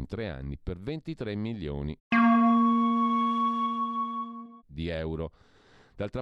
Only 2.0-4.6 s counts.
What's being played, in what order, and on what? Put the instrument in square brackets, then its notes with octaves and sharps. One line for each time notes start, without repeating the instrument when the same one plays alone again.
[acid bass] A#3 [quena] C#6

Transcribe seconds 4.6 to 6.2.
di euro. D'altra